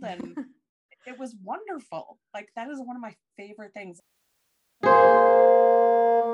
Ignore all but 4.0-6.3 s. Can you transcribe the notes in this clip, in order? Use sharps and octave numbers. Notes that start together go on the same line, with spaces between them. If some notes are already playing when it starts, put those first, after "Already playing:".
A#3 G#4 C5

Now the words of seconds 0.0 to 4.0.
And it was wonderful. Like that is one of my favorite things.